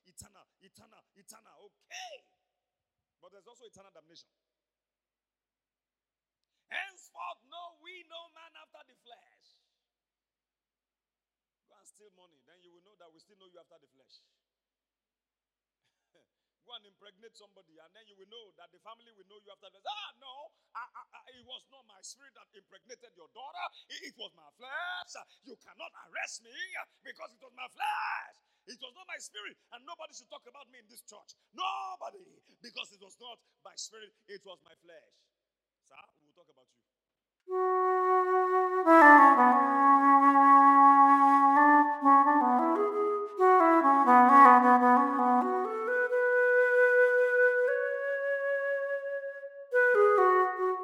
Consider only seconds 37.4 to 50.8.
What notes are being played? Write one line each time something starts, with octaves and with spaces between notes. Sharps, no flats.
F#4
E4
D4
C#4
B3
C#4
D4
C#4
D4
B3
E4
G#4
G#4
F#4
E4
C#4
B3
C#4
B3
B3
B3
C#4
B3
F#4
A4
B4
B4
C#5
B4
G#4
F#4
F#4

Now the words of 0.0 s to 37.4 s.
Eternal, eternal, eternal. Okay. But there's also eternal damnation. Henceforth, know we no man after the flesh. Go and steal money, then you will know that we still know you after the flesh. Go and impregnate somebody, and then you will know that the family will know you after this. Ah, no, I, I, I, it was not my spirit that impregnated your daughter. It, it, was my flesh. You cannot arrest me because it was my flesh. It was not my spirit, and nobody should talk about me in this church. Nobody, because it was not my spirit, it was my flesh. Sir, we will talk about you.